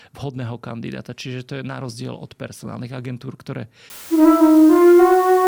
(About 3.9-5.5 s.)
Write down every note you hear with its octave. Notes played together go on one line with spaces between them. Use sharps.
E4
D#4
E4
D#4
F4
F#4